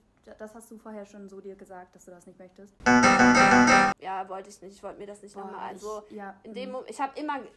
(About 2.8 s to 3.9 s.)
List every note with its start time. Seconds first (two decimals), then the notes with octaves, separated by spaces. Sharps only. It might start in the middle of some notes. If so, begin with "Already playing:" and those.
2.87 B2
3.03 G3 C4 D#4
3.19 B2
3.35 G3 C4 D#4
3.51 B2
3.67 G3 C4 D#4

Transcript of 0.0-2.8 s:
Das hast du vorher schon so dir gesagt, dass du das nicht möchtest?